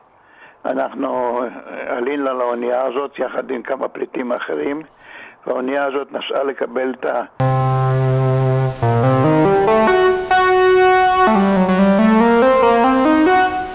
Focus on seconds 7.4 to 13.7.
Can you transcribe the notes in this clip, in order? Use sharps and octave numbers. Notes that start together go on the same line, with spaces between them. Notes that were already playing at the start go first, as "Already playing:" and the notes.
Already playing: C3
A#2
C3
D#3
G3
A3
F#4
F#4
A3
G3
F#3
F#3
G3
A3
A#3
C4
A#3
C4
D#4
F#4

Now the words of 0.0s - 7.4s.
אנחנו עלינו על האונייה הזאת יחד עם כמה פליטים אחרים, והאונייה הזאת נסעה לקבל את